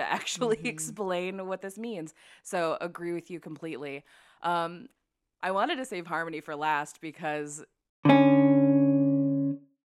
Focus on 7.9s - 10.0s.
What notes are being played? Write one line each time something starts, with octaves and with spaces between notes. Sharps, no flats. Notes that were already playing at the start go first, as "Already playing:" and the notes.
D3 C#4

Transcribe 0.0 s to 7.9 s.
actually explain what this means." So, agree with you completely. Um I wanted to save Harmony for last because